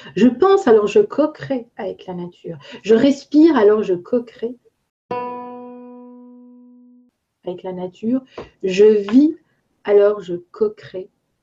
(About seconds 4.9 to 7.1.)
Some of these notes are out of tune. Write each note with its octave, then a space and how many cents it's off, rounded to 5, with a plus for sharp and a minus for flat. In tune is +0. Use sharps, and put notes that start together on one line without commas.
B3 -5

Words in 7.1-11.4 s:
avec la nature. Je vis, alors je co-crée